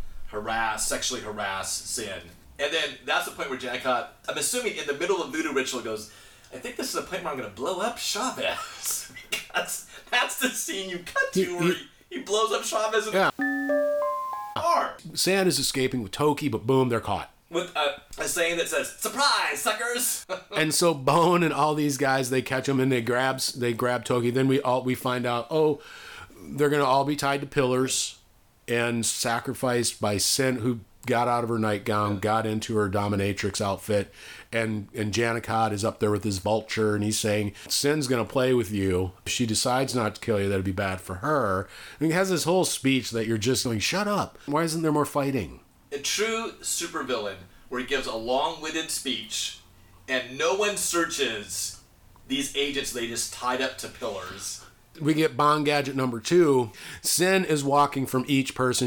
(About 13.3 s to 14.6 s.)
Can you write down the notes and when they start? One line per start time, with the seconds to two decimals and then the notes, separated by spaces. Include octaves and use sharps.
13.39 C#4 A6
13.69 D5
14.02 C6
14.33 G#5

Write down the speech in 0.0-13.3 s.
harass, sexually harass Synne, and then that's the point where Janicott. I'm assuming in the middle of voodoo ritual goes. I think this is a point where I'm going to blow up Chavez because that's the scene you cut to He- where he- he, he blows up Chavez in Yeah.